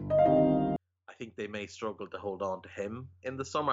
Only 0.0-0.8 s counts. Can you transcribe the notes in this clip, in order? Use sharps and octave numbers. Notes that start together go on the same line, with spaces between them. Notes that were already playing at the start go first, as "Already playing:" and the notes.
Already playing: G1
D#5
F5
D#3 G3 C4 D#5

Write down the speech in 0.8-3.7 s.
I think they may struggle to hold on to him in the summer.